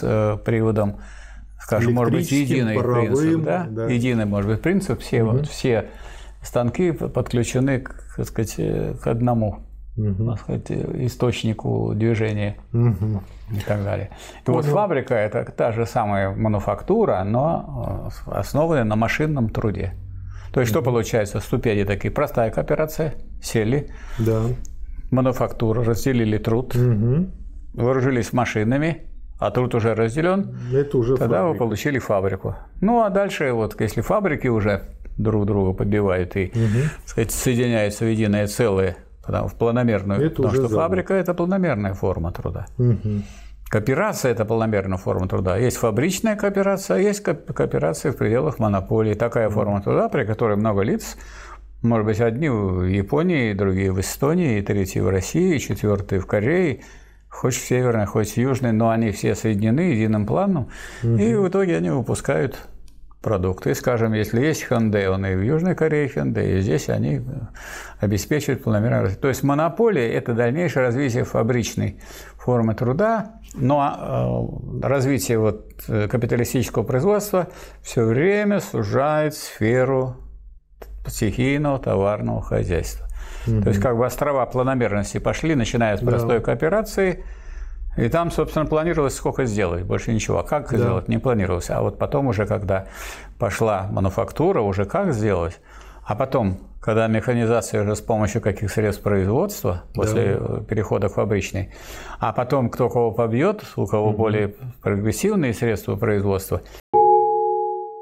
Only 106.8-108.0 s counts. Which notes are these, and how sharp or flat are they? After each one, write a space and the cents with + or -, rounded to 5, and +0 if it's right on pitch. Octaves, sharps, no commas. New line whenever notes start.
F#4 +0 A4 +0 G#5 +0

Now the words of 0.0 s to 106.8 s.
э, приводом, скажем, может быть, единый паровым, принцип, да? да, единый, может быть, принцип. Все угу. вот все станки подключены, так сказать, к одному угу. так сказать, источнику движения угу. и так далее. И вот фабрика– это та же самая мануфактура, но основанная на машинном труде. То есть, что получается? Ступени такие. Простая кооперация. Сели. Да. Мануфактура. Разделили труд. Угу. Вооружились машинами. А труд уже разделен. Это уже Тогда фабрика. вы получили фабрику. Ну, а дальше, вот если фабрики уже друг друга побивают и угу. сказать, соединяются в единое целое, в планомерную. Это потому что фабрика– это планомерная форма труда. Угу. Кооперация– это полномерная форма труда. Есть фабричная кооперация, а есть кооперация в пределах монополии. Такая форма труда, при которой много лиц, может быть, одни в Японии, другие в Эстонии, третьи в России, четвертые в Корее, хоть в северной, хоть в южной, но они все соединены единым планом, угу. и в итоге они выпускают продукты. Скажем, если есть Hyundai, он и в Южной Корее Hyundai, и здесь они обеспечивают планомерное развитие. То есть монополия– это дальнейшее развитие фабричной формы труда, но э, развитие вот э, капиталистического производства все время сужает сферу стихийного товарного хозяйства. Угу. То есть как бы острова планомерности пошли, начиная с простой да. кооперации– и там, собственно, планировалось, сколько сделать, больше ничего. А как да. сделать, не планировалось. А вот потом уже, когда пошла мануфактура, уже как сделать. А потом, когда механизация уже с помощью каких средств производства, после да. перехода к фабричной, а потом кто кого побьет, у кого угу. более прогрессивные средства производства,